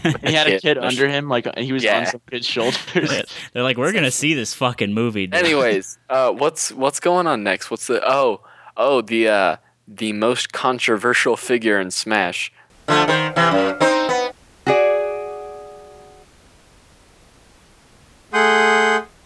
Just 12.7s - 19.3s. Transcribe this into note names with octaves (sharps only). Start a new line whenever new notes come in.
D3 F3 A3
D#3 C5
C3 E3
F#2
C4 D#4 C5
B3
F#4 G#4 D5
A3 G#4 F#5 C6 D#6 G6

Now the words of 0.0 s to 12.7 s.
He had a kid. kid under him, like he was Yeah. on some kid's shoulders. They're like, we're gonna see this fucking movie. Dude. Anyways, uh, what's what's going on next? What's the oh oh the uh, the most controversial figure in Smash,